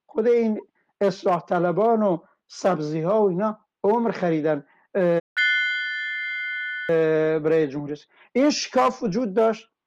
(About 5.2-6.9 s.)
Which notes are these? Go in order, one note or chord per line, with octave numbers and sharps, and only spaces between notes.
F#6 A6 C7 G7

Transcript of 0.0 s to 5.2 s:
خود این اصلاح طلبان و سبزی ها و اینا عمر خریدن